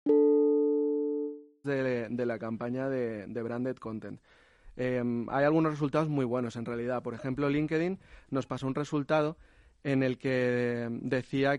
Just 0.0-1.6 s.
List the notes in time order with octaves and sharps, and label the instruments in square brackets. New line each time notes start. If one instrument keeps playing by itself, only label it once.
[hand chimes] D4 A4